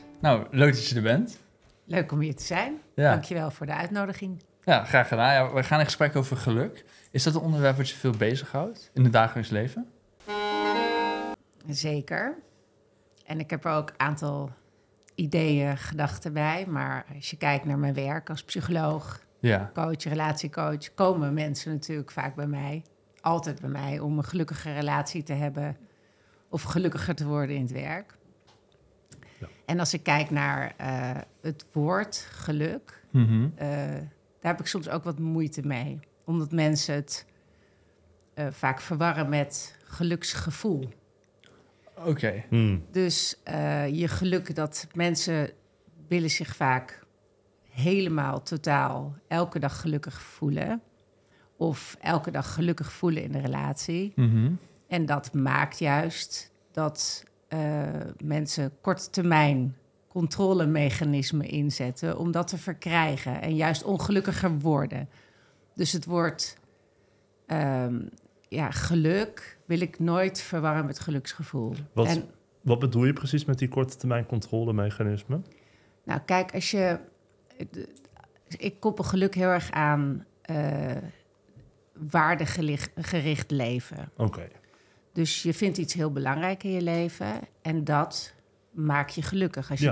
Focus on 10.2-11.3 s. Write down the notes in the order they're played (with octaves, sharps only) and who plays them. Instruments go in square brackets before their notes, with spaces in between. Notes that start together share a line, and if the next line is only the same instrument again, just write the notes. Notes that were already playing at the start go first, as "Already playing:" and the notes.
[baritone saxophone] G#3 [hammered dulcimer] G#4
[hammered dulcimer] D#4
[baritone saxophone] G#3
[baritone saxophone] A#3 [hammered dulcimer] C4
[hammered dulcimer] G#3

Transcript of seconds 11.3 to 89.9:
Zeker. En ik heb er ook een aantal ideeën, gedachten bij. Maar als je kijkt naar mijn werk als psycholoog, Ja. coach, relatiecoach, komen mensen natuurlijk vaak bij mij, altijd bij mij, om een gelukkige relatie te hebben of gelukkiger te worden in het werk. Ja. En als ik kijk naar eh, het woord geluk, Mhm. eh, daar heb ik soms ook wat moeite mee. Omdat mensen het eh, vaak verwarren met geluksgevoel. Oké. Hmm. Dus eh, je geluk dat mensen willen zich vaak helemaal, totaal, elke dag gelukkig voelen. Of elke dag gelukkig voelen in de relatie. Mhm. En dat maakt juist dat eh, mensen korte termijn controlemechanismen inzetten om dat te verkrijgen en juist ongelukkiger worden. Dus het woord ehm, ja, geluk wil ik nooit verwarren met geluksgevoel. Wat, En wat bedoel je precies met die korte termijn controlemechanismen? Nou, kijk, als je. Ik koppel geluk heel erg aan eh waardegericht leven. Oké. Dus je vindt iets heel belangrijk in je leven en dat maakt je gelukkig als je Ja.